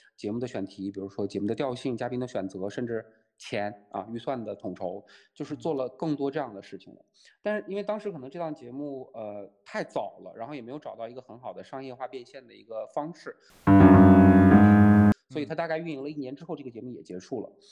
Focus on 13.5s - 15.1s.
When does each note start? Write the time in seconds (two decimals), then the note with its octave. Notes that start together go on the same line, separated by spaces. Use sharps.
13.67 G2
13.80 F#2
13.94 G2
14.51 G#2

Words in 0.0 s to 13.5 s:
节目的选题，比如说节目的调性、嘉宾的选择，甚至钱啊预算的统筹，就是做了更多这样的事情了。但是因为当时可能这档节目呃太早了，然后也没有找到一个很好的商业化变现的一个方式，